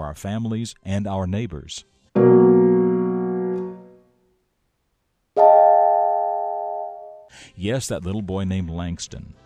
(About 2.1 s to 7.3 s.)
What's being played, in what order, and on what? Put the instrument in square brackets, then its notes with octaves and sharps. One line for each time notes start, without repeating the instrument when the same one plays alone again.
[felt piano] B2 F#3 A#3
[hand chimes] G#4 D#5 F5 G5 A5